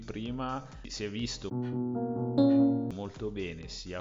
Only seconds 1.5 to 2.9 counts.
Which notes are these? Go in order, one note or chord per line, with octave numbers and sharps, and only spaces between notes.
B2
B2
A#3
B2
A#2 C#4
A#3